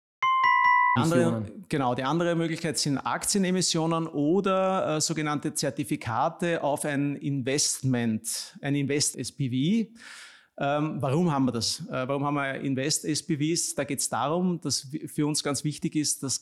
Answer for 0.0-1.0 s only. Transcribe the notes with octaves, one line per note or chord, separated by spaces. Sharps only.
C6 C7
B5 B6
B5 B6